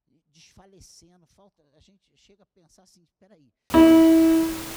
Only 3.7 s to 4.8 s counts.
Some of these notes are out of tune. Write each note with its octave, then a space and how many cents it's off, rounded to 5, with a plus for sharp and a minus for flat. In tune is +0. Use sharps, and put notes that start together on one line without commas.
E4 -25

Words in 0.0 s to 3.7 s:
desfalecendo, falta, a gente chega a pensar assim, espera aí,